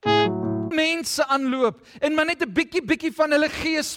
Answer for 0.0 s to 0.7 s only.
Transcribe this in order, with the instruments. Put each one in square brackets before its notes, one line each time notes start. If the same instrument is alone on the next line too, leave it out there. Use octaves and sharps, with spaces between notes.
[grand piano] A2 [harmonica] G#4
[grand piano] F#3
A2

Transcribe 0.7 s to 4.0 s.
mense aanloop en maar net 'n bietjie bietjie van hulle gees